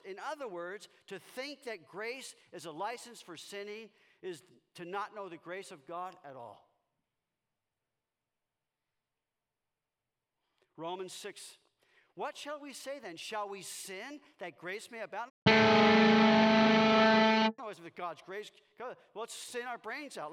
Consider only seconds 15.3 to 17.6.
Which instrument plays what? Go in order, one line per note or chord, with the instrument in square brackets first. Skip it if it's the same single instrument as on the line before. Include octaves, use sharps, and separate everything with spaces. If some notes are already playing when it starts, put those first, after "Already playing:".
[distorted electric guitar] A3 G#4